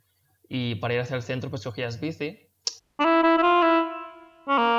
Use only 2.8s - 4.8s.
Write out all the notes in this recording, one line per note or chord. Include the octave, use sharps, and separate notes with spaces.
D4
E4
E4
E4
F4
E4
C#4
A#3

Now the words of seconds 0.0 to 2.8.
Y para ir hacia el centro, pues cogías bici.